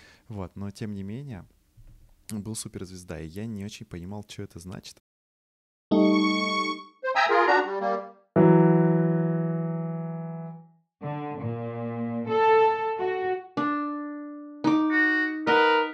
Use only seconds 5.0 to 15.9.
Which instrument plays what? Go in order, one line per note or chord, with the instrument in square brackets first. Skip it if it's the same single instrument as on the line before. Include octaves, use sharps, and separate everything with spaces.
[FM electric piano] G3 A3 D#4 [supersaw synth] C#6
[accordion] C5
E5 G5 G#5 A#5 D#6 E6
F4 G#4 A#4
D4 F#4 A#5
G3
G3 A#3
[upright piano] E3 F#3
[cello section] D3
A#2
A4
F#4
[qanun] D4
D#4 D6
[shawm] F#4
[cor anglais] A#4 [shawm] B4 [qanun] D#5 F#5